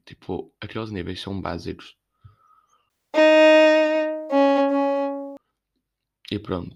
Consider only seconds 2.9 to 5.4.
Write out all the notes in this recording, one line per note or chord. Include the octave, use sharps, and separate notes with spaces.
D#4
C#4
C#4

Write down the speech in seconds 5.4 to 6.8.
E pronto,